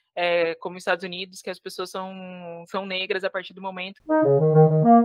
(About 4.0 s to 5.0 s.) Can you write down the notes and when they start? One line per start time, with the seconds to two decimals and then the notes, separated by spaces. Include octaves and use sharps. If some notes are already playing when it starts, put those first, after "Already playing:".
4.08 D#4
4.24 C#3
4.39 D#3
4.53 D#3
4.68 D#3
4.83 A#3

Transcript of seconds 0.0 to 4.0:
é, como os Estados Unidos, que as pessoas são, são negras a partir do momento